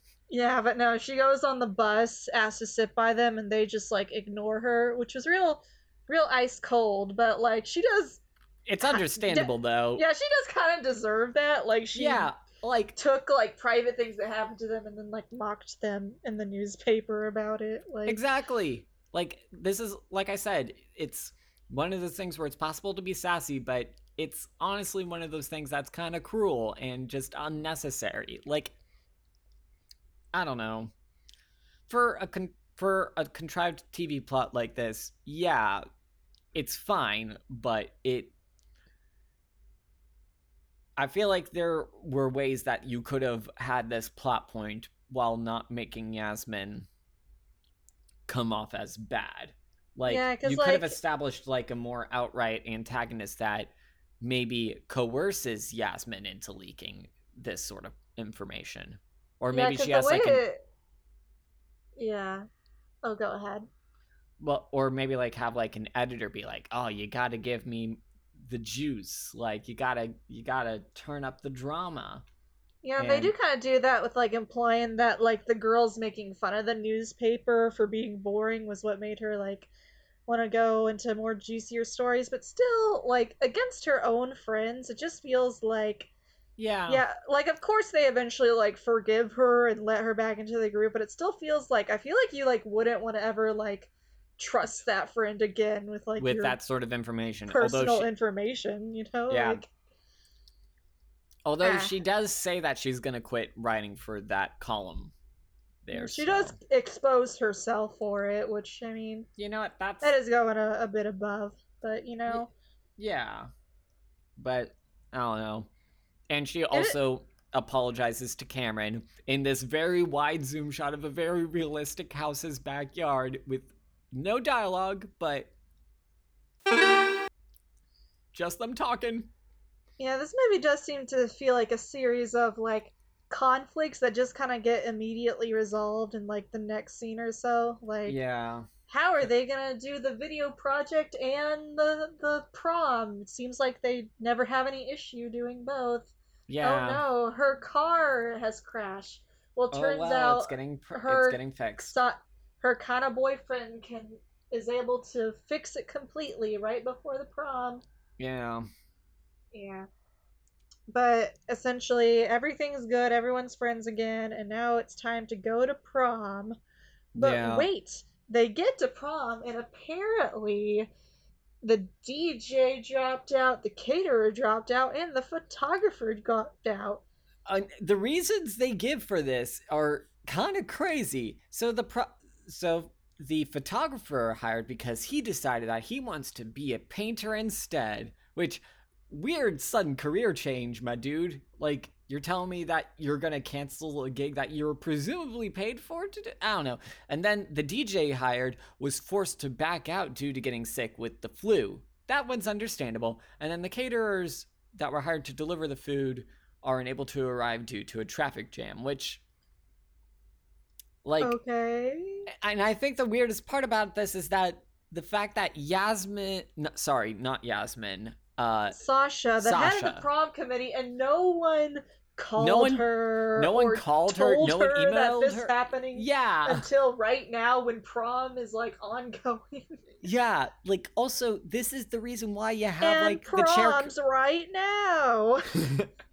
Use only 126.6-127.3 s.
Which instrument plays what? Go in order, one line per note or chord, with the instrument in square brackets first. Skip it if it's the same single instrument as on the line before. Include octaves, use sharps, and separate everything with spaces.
[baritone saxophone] G4
A#3
E4
G4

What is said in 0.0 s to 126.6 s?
Yeah, but no, she goes on the bus, asks to sit by them, and they just like ignore her, which was real, real ice cold. But like, she does, It's understandable though. yeah, she does kind of deserve that. Like, she Yeah, like took like private things that happened to them and then like mocked them in the newspaper about it. Like, exactly. Like this is like I said, it's one of those things where it's possible to be sassy, but it's honestly one of those things that's kind of cruel and just unnecessary. Like I don't know. For a con- for a contrived TV plot like this, yeah, it's fine, but it I feel like there were ways that you could have had this plot point while not making Yasmin come off as bad. Like Yeah, you could have established like a more outright antagonist that maybe coerces Yasmin into leaking this sort of information. or maybe 'cause she has like an, Yeah. Oh, go ahead. well, or maybe like have like an editor be like, "Oh, you got to give me the juice. Like you gotta you gotta turn up the drama." Yeah, they do kind of do that with like implying that like the girls making fun of the newspaper for being boring was what made her like want to go into more juicier stories, but still like against her own friends, it just feels like Yeah. yeah, like of course they eventually like forgive her and let her back into the group, but it still feels like I feel like you like wouldn't want to ever like trust that friend again with like with that sort of information. personal she, information, you know? Yeah. Like although Ah. she does say that she's gonna quit writing for that column. There, she so- does expose herself for it, which I mean You know what? That's that is going a, a bit above, but you know, Yeah. But I don't know. And she also apologizes to Cameron in this very wide zoom shot of a very realistic house's backyard with no dialogue, but